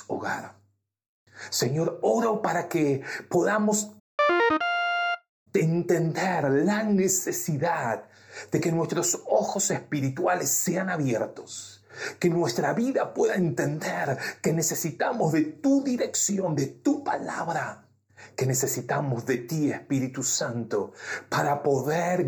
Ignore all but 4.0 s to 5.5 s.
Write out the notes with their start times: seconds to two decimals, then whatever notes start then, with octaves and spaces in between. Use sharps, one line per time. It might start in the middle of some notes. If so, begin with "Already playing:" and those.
4.19 D5
4.29 F4
4.40 A#4
4.50 D#4
4.61 F5